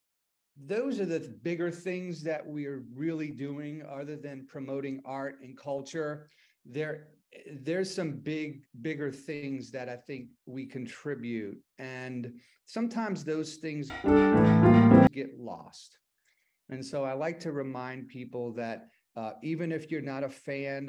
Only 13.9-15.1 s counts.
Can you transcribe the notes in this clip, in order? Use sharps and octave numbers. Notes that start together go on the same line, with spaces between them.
G3 D4 A4
A2 E3 A3
A2 G3 A#3 F4
E3 G3 C4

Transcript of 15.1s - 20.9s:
get lost and so i like to remind people that uh, even if you're not a fan